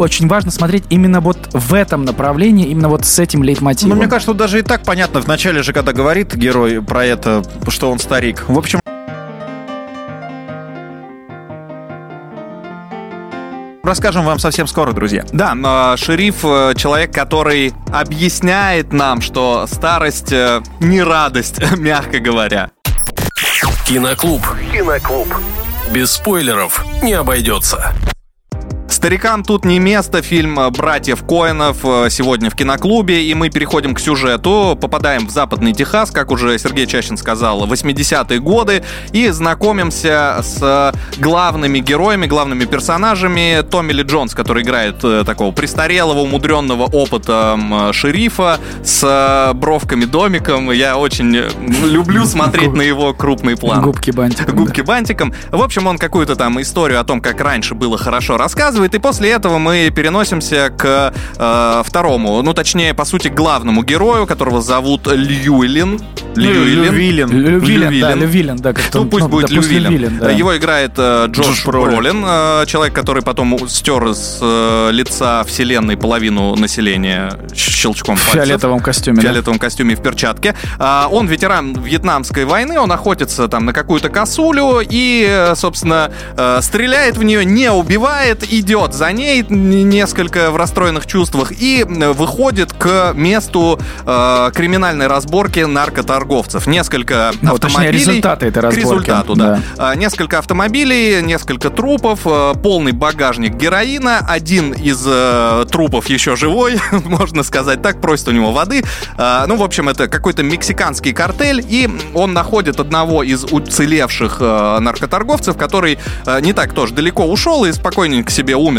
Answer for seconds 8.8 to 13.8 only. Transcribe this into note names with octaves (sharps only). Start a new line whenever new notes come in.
C4 D#5
D#3
D5
A3
D#5
C4
C4 D5
C4
D5
D#3
F5
C4
D#3 D#5
C4
F4
C4
G4
C4
D#3 F4
D#3 D#4
C4 D#4
D#3 F4
D3 F4
A3
D#4
F3
F4
F3
A3 G4
F3 F4
C4 F4
C4 G4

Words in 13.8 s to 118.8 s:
расскажем вам совсем скоро, друзья. Да, но Шири Шериф э, человек, который объясняет нам, что старость э, не радость, мягко говоря. Киноклуб. Киноклуб. Без спойлеров не обойдется. Старикам тут не место. Фильм братьев Коинов э, сегодня в киноклубе. И мы переходим к сюжету. Попадаем в западный Техас, как уже Сергей Чащин сказал, 80-е годы. И знакомимся с главными героями, главными персонажами. Томми Ли Джонс, который играет э, такого престарелого, умудренного опытом шерифа с бровками-домиком. Я очень люблю смотреть на его крупный план. Губки бантиком. Губки бантиком. В общем, он какую-то там историю о том, как раньше было хорошо рассказывает И после этого мы переносимся к э, второму, ну, точнее, по сути, главному герою, которого зовут Льюилин. Льюилин. Лювилен, Лювилен. да, Лювилен, да, как Ну, пусть будет да, да. Его играет э, Джош, Джош Бролин, Бролин. э, человек, который потом стер с э, лица вселенной половину населения щелчком в пальцев. фиолетовом костюме. в да. фиолетовом костюме и в перчатке. А, Он ветеран Вьетнамской войны, он охотится там на какую-то косулю и, э, собственно, э, стреляет в нее, не убивает, идет за ней несколько в расстроенных чувствах и э, выходит к месту э, криминальной разборки наркоторговцев. Несколько Ну, точнее, автомобилей. результаты этой К разборки. результату, да. А, Несколько автомобилей, несколько трупов, э, полный багажник героина, один из э, трупов еще живой, можно сказать так, просит у него воды. А, Ну, в общем, это какой-то мексиканский картель, и он находит одного из уцелевших э, наркоторговцев, который э, не так тоже далеко ушел и спокойненько себе умер